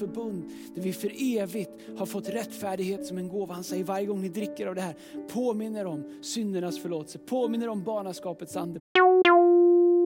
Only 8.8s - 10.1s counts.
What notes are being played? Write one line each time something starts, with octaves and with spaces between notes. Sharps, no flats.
F#4
F4